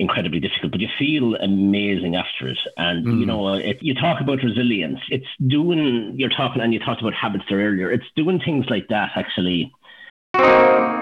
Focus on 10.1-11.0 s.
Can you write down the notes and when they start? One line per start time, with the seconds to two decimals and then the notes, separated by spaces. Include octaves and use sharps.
10.34 F#4
10.39 C4
10.43 D#4
10.48 A#3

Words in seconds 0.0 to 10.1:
incredibly difficult, but you feel amazing after it. And, mm. you know, it, you talk about resilience. It's doing, you're talking, and you talked about habits there earlier. It's doing things like that actually